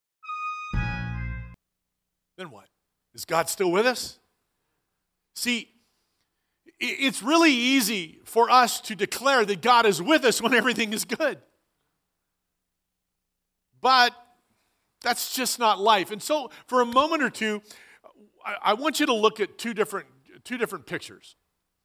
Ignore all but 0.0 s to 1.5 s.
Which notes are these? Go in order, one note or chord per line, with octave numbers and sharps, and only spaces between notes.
D#6
A#1 C#4 B4 G#5
C5